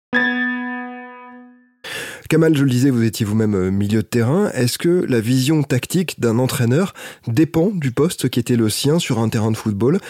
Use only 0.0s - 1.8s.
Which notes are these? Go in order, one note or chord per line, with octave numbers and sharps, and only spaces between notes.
B3 G#6 A6